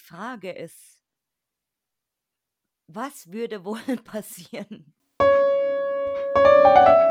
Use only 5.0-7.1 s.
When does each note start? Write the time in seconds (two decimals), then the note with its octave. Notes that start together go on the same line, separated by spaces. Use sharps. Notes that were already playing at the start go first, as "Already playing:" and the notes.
5.20 C#5
6.35 C#5
6.45 D5
6.65 G5
6.76 F#5
6.86 E5